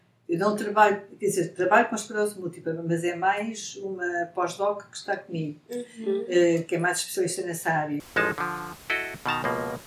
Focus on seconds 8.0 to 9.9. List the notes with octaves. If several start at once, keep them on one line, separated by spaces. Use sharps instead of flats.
A1 F3 G#3 D#4 A5
D3 F3
E4 F#4 A4 D#5
B2 D#3 A5 A#5
C#2 B2 F3 A#3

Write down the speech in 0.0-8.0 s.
Eu não trabalho, quer dizer, trabalho com esclerose múltipla, mas é mais uma pós-doc que está comigo, Uhum. eh, que é mais especialista nessa área.